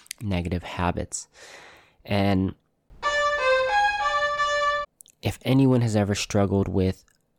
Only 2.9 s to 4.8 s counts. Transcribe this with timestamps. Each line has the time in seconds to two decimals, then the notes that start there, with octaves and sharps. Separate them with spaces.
3.03 D5
3.39 C5
3.70 G#5
4.02 D5
4.37 D5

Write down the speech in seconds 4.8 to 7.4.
if anyone has ever struggled with